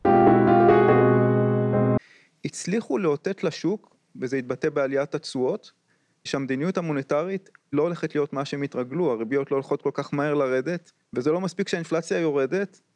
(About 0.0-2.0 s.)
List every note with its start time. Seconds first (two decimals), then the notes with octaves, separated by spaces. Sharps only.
0.05 B2 G#3 C4 F4 G4
0.26 E4 F#4
0.47 F4 G4
0.60 G4
0.68 F#4 G#4
0.88 B2 G#3 C4 F#4 G#4
1.73 B2 G#3 C4